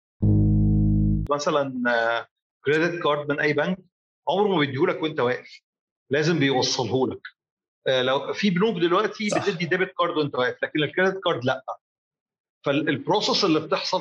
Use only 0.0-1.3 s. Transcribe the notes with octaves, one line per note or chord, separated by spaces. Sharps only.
G#1 G#2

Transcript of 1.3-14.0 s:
مثلا credit card من أي بنك عمره ما بيديهولك وأنت واقف. لازم بيوصله لك لو في بنوك دلوقتي صح. بتدي debit card وانت واقف لكن ال credit card لأ. فال process اللي بتحصل